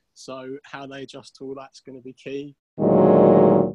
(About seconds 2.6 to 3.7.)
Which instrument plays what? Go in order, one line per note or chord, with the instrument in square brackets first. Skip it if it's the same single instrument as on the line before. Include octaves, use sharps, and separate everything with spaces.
[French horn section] D2 A#2 D#3 F#3 G#3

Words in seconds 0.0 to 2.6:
So, how they adjust to all that's going to be key.